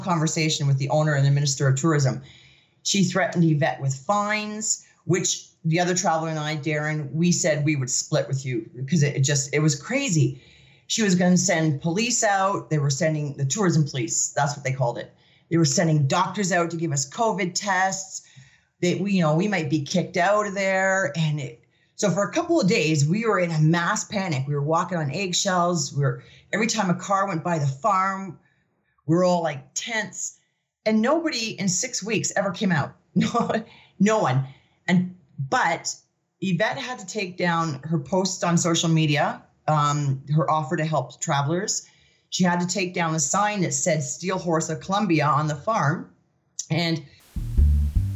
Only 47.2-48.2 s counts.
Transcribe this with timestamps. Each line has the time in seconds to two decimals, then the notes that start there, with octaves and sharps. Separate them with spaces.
47.36 D#1
47.58 D2 G#3
47.96 G2